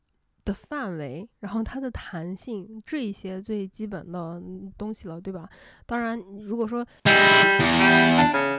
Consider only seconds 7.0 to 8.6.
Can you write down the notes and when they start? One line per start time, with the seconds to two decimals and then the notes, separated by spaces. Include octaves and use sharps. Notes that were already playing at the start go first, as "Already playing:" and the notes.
7.07 G3 G#3 E4
7.60 E2
7.80 G3
8.17 D4
8.33 C#3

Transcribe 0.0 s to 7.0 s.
的范围，然后它的弹性，这些最基本的东西了，对吧？当然，如果说